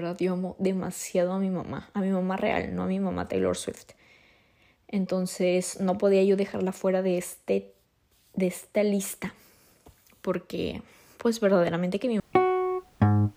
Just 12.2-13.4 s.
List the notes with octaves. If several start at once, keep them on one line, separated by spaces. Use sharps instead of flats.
F#4
G#2